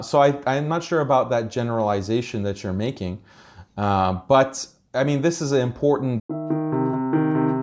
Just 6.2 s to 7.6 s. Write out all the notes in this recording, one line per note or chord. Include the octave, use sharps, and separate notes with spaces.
D#3 E5
D#3
C3
C3
D#3
C3